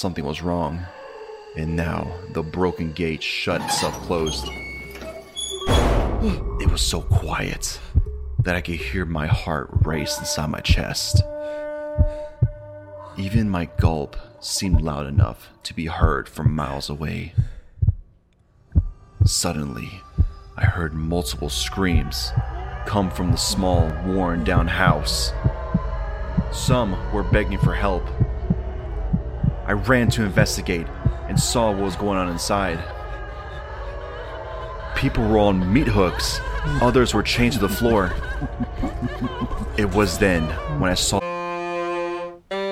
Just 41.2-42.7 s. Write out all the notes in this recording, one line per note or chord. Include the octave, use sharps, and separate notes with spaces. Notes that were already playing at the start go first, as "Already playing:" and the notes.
Already playing: F3
G3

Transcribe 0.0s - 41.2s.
something was wrong. And now the broken gate shut itself closed. It was so quiet that I could hear my heart race inside my chest. Even my gulp seemed loud enough to be heard from miles away. Suddenly, I heard multiple screams come from the small, worn down house. Some were begging for help. I ran to investigate and saw what was going on inside. People were on meat hooks, others were chained to the floor. It was then when I saw